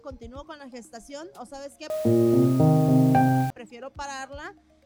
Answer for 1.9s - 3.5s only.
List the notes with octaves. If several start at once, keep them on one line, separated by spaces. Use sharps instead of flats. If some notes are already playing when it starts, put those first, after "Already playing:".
Already playing: D#5
A#2
C3
D#3
C3
C3 G5